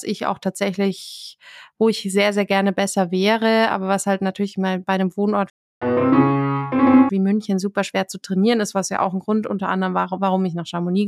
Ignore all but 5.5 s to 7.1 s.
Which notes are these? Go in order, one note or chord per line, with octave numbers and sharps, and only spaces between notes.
B2 B3
C3 C4
C#3 C#4
C4
C#4
C4
C#4